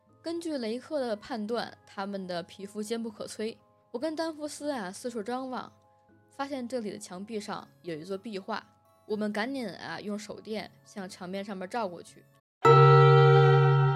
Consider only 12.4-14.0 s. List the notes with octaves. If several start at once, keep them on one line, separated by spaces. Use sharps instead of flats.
C#3 G4 A#4 E6 B6